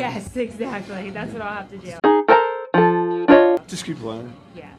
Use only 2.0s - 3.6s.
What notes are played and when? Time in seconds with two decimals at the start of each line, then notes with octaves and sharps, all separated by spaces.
2.04 D#4 G#4
2.28 A4 A#4 C5 A5 A#5
2.74 F3 A4
3.28 D4 F4 B4 C#5 D#5